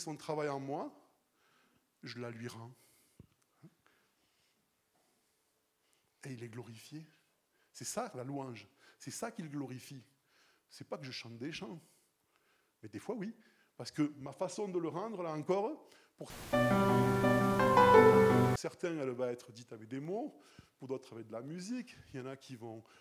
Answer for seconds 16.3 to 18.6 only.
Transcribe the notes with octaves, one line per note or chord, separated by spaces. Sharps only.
B2 D5
G3
B2
G3
B2 D5
G3
B2 C5
G3 B4
B2 A4
G3
B2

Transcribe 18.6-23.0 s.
certains, elle va être dite avec des mots, pour d'autres avec de la musique. Il y en a qui vont